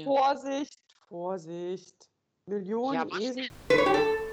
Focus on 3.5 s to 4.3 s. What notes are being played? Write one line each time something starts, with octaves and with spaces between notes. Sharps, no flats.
B4
C#5
G4
A4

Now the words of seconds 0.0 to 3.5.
Vorsicht, Vorsicht. Millionen Ja, Esel